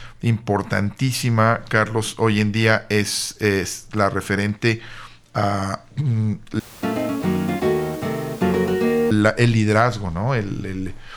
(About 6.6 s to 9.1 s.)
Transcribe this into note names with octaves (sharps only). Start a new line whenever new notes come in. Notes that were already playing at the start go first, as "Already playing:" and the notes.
A#2 A3 C#4 F4
C4 D#4
C#4
F#2 D#3 F#3 A#3
C#4
C#4 F4
D#2 D#3 A3 D#4 F#4
C3 D#3 A3
F2 C#3 F#3 A#3 F4 A4
F#4 A#4
F#4 A#4
D#2 D#3 A#3